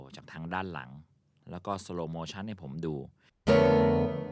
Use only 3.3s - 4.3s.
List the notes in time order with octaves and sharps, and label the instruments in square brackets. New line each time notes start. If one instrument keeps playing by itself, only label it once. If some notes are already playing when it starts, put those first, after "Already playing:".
[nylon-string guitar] F2 D3 A3 B3 A#4 C#5